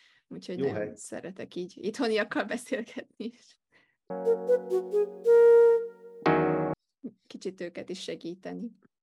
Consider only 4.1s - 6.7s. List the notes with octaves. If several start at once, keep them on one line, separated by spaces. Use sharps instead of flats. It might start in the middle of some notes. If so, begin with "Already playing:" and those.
Already playing: F#3 A#3 C#4
A#4
B4
F#4
G#4
A#4
E2 D#3 F#3 C#4 F#4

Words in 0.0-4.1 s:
Úgyhogy Jó nem hely. szeretek így itthoniakkal beszélgetni, és